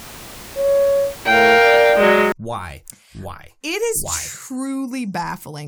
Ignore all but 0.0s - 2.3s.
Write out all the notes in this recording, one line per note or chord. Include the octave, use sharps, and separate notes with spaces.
C#5
A2 A#4 F5 G5
D5
F#3 G#3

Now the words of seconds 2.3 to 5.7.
Why? Why? It is Why? truly baffling.